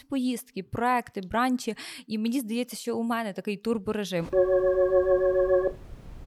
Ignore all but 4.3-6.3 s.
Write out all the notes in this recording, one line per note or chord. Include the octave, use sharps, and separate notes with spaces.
F#4 C#5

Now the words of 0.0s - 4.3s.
поїздки, проекти, бранчі. І мені здається, що у мене такий турборежим.